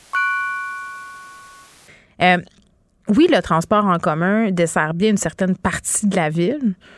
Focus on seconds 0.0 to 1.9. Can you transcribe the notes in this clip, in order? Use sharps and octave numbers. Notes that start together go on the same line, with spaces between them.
C#6 F#6 D7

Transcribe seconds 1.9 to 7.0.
Euh, oui, le transport en commun dessert bien une certaine partie de la ville,